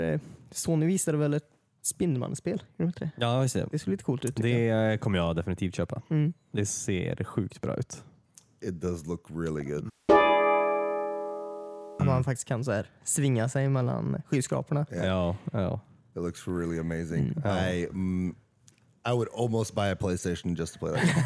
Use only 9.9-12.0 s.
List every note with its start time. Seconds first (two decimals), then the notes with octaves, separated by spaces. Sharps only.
10.09 E4 G#4 D5